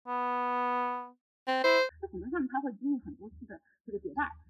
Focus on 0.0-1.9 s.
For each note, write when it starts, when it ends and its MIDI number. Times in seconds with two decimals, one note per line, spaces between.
0.08 1.08 59
1.48 1.64 60
1.64 1.78 64
1.64 1.84 72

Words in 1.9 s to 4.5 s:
那很多项目它会经历很多次的这个迭代。